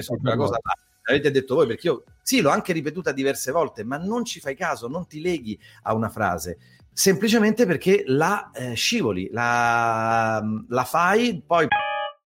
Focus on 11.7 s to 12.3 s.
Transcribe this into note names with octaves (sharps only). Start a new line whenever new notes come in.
D5 D#5 G#5